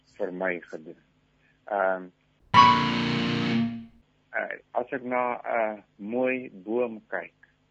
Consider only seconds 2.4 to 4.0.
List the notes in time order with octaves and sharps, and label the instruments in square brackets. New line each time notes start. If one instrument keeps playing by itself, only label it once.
[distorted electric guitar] A#2 D3 [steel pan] B5 C#6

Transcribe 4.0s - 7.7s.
uh, as ek na 'n uh, mooi boom kyk,